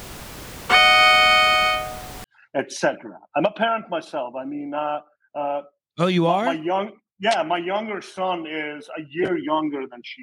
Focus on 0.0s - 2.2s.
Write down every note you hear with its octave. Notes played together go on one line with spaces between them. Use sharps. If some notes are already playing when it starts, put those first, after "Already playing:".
D#5 F#5